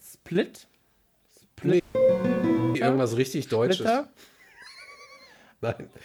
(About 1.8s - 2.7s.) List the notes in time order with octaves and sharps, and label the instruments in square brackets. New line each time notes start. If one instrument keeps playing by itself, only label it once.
[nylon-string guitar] C5
F#3
B3
E4
B2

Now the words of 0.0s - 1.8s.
Split. nee,